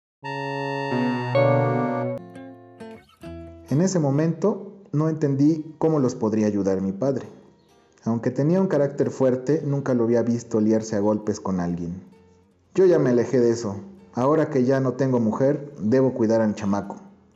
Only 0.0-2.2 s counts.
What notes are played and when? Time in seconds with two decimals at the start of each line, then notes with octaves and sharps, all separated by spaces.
0.24 C#3 A5 A#5
0.91 B2
1.35 D3 A#3 D4 C#5